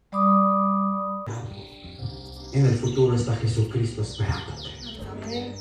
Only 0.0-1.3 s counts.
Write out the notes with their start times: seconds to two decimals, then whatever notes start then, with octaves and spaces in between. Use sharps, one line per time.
0.12 G3 D5 B5 D6 D#6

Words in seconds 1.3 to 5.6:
algo. En el futuro está Jesucristo esperándote.